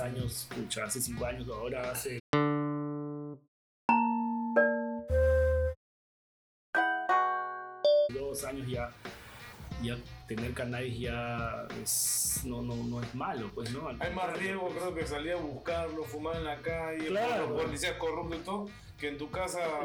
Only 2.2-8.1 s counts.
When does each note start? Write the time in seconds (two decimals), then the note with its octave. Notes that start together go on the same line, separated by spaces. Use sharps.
2.33 D3
3.89 A#3 A5 A#5
4.56 A#4 D5
5.10 D#2 C5
6.75 G#3 E4 F#5 G6
7.09 B2 G#3 F#4
7.85 D5